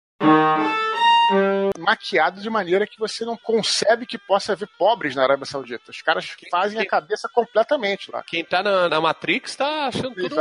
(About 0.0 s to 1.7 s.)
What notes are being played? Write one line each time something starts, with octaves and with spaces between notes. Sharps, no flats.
D#3
A4
A#5
G3